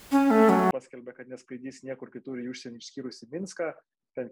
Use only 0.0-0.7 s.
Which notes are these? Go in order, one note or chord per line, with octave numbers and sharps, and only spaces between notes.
C#4
A3
F#3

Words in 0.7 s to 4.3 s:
paskelbė, kad neskraidys niekur kitur į užsienį išskyrus į Minską. Ten